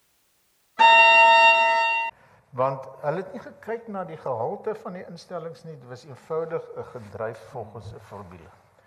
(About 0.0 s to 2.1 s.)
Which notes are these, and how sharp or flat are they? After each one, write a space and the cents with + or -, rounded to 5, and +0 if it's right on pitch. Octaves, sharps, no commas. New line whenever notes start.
E5 +10 A#5 -25